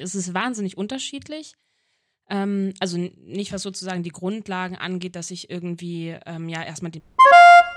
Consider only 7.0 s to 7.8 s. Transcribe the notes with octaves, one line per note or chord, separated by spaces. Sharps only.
C6
C#5
F5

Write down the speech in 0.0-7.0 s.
Es ist wahnsinnig unterschiedlich. Ähm, also nicht was sozusagen die Grundlagen angeht, dass ich irgendwie ähm, ja erstmal die